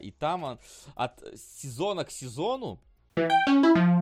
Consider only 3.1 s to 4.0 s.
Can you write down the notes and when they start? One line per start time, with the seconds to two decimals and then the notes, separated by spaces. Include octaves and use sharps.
3.17 E3
3.30 G5
3.47 C#4
3.63 E4
3.75 F3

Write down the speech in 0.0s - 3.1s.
И там от сезона к сезону,